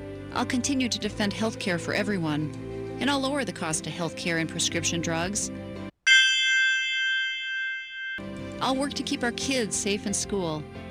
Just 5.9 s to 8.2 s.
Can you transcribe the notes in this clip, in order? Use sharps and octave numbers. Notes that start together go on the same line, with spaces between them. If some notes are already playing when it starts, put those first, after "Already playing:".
G6 C7 E7 G7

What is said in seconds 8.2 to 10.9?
I'll work to keep our kids safe in school